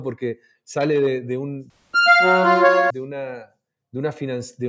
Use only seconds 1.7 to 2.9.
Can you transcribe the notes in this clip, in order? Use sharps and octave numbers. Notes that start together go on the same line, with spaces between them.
F6
F5
F#3
F4
C#5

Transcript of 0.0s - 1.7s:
porque sale de, un,